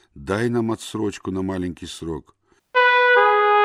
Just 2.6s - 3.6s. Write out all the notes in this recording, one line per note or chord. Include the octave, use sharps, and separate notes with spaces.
B4
G#4